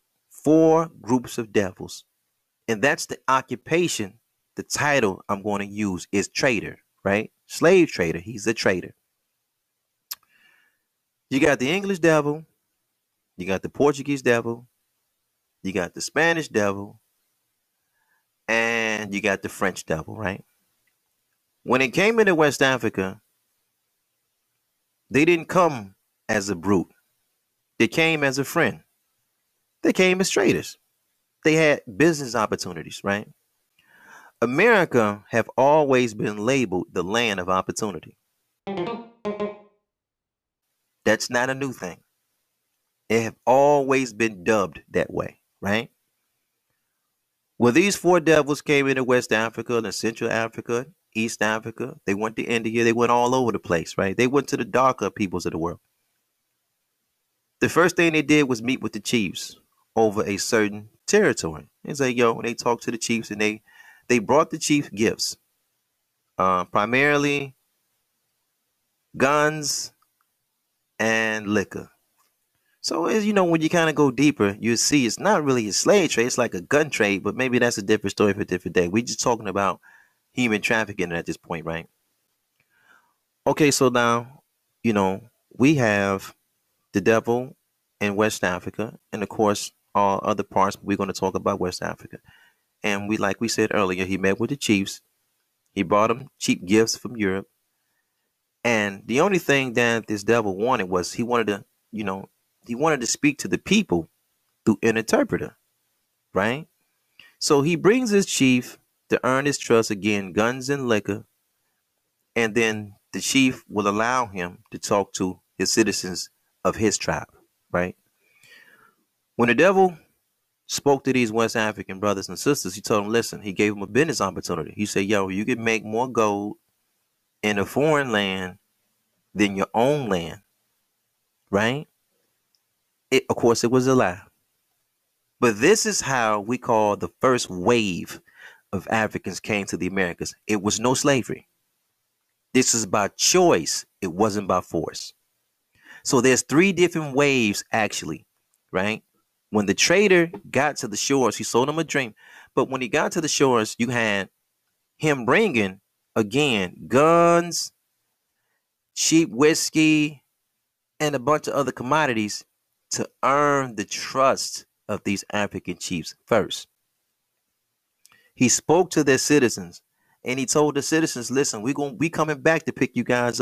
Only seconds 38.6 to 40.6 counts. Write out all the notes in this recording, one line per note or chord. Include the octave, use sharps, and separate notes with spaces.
G3
F3
A#3
G#3
G#3